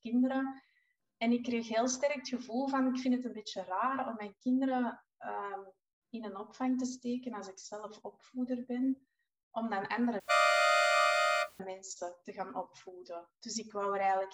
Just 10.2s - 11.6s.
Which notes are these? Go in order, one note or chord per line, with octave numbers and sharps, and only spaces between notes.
D5 D#5 F5 D6 D#6 F#6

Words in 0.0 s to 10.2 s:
kinderen. En ik kreeg heel sterk het gevoel van, ik vind het een beetje raar om mijn kinderen um, in een opvang te steken als ik zelf opvoeder ben, om dan andere